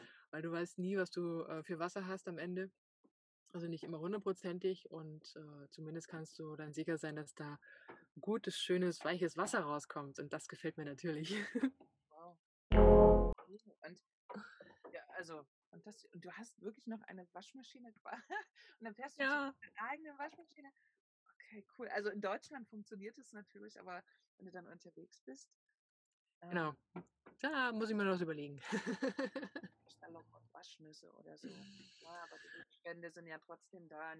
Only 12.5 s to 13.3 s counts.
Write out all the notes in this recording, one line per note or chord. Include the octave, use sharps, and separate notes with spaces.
F1 B2 F3 G#3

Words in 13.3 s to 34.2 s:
cool. Und ja, also Und, das, und du hast wirklich noch eine Waschmaschine und dann fährst du ja. mit deiner eigenen Waschmaschine. Okay, cool. Also in Deutschland funktioniert es natürlich, aber wenn du dann unterwegs bist. Genau. Ähm, da muss ich mir noch was überlegen. und Waschnüsse oder so. Ja, aber die Rückstände sind ja trotzdem da in